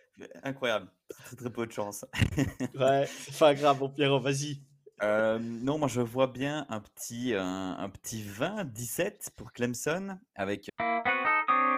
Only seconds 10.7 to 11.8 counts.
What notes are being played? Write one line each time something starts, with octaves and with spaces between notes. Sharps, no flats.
A#3 E4
B3 C4 F#4 B4
D#4 A4
C4 D4 G4 C#5 D#6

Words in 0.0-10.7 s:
incroyable. Très, très peu de chance. ouais, c'est pas grave, bon, Pierrot, vas-y. Euh, non, moi je vois bien un petit, un, un petit 20-17 pour Clemson avec